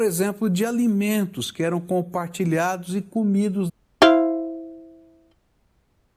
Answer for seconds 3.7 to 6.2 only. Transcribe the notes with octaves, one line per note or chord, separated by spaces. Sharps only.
E4 C5 F5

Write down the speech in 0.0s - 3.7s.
exemplo, de alimentos que eram compartilhados e comidos